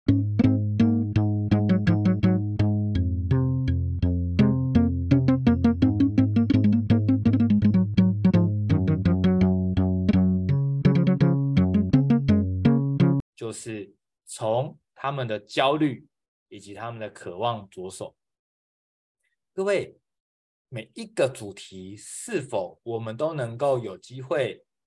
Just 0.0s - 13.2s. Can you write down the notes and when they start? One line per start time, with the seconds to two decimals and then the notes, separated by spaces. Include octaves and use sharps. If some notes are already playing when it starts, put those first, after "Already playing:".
0.08 G#2 C#4
0.39 A#3
0.44 G#2 C4
0.80 G#2 A#3
1.16 G#2
1.51 G#2 G#3
1.69 F#3
1.87 G#2 F3
2.05 F#3
2.23 G#2 F#3
2.59 G#2
2.95 F2
3.31 C3
3.68 F2
4.02 F2
4.39 C3 G#3
4.75 F2 A#3
5.11 C3 C#4
5.28 C4
5.47 F2 A#3
5.64 A#3
5.82 G#2 C4
6.00 C#4
6.18 G#2 C4
6.36 A#3
6.50 C#4
6.53 G#2 C4
6.64 G#3
6.72 A#3
6.90 G#2 A#3
7.08 C4
7.25 G#2 A#3
7.33 C4
7.40 A#3
7.50 G#3
7.62 G#2 G#3
7.74 F#3
7.97 G#2 F#3
8.24 F#3
8.33 G#2 F3
8.69 F#2 D#3
8.88 D#3
9.05 F#2 F3
9.24 F#3
9.41 F#2
9.77 F#2
10.09 G#3
10.13 F#2 F#3
10.49 C#3
10.85 C#3 F#3
10.95 F3
11.07 F#3
11.20 C#3 F3
11.57 F#2 F#3
11.74 G#3
11.93 C#3 C4
12.10 A#3
12.28 F#2 G#3
12.65 C#3 A#3
13.00 C#3 F3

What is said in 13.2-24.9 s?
就是从他们的焦虑以及他们的渴望着手。各位，每一个主题是否我们都能够有机会